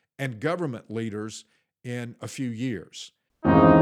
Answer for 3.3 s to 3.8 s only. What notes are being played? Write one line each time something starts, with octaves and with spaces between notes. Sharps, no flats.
D#2 C#3 E3 G#3 C4 D#4